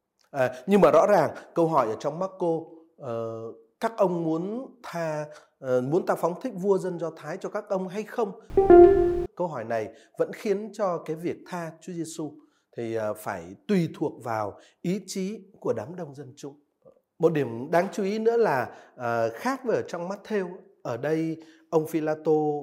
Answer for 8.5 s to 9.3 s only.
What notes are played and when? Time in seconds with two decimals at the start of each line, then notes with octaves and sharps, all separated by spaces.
8.57 G4
8.70 F4